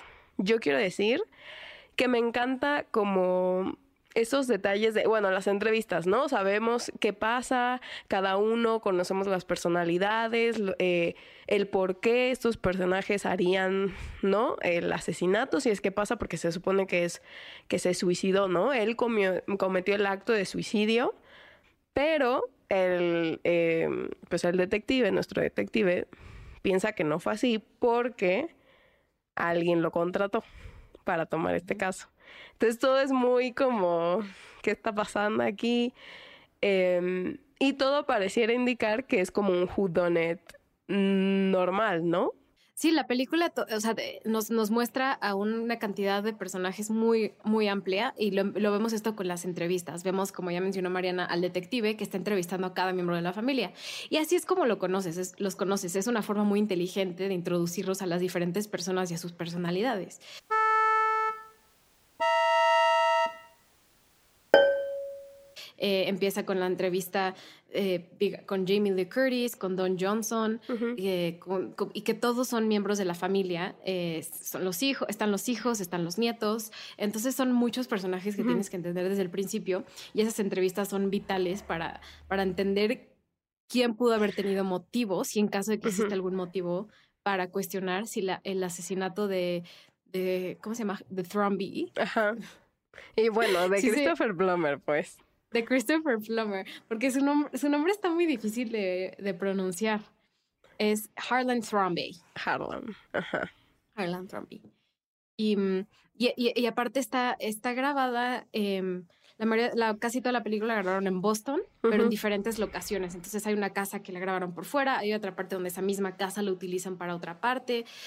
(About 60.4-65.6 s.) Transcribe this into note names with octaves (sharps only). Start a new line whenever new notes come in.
A4
E5 A#5
C#5